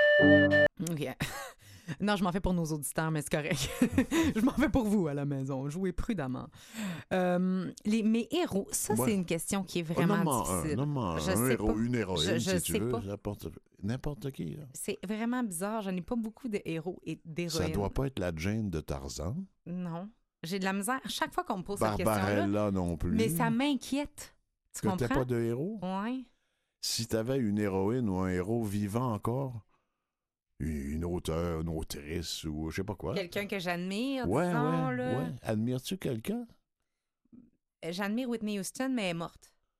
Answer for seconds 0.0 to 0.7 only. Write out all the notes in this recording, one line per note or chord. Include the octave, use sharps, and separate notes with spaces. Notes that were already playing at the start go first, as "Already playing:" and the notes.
Already playing: D5
G2 D3 G3
D5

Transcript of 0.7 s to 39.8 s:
OK. non, je m'en fais pour nos auditeurs, mais c'est correct. je m'en fais pour vous à la maison. Jouez prudemment. Euh, les, mes héros, ça, Ouais. c'est une question qui est vraiment difficile. un, Je un sais héros, pas. une héroïne, Je- je si tu veux. pas. N'importe, n'importe qui. là. C'est vraiment bizarre. Je n'ai pas beaucoup de héros et d'héroïnes. Ça doit pas être la Jane de Tarzan? Non. J'ai de la misère. Chaque fois qu'on me pose cette question-là, non plus. mais ça m'inquiète. Tu que comprends? pas de héros? Ouais. Si t'avais une héroïne ou un héros vivant encore, une auteure, une autrice ou je sais pas quoi. Quelqu'un que j'admire, Ouais, disons, ouais, là. ouais. Admires-tu quelqu'un? J'admire Whitney Houston, mais elle est morte.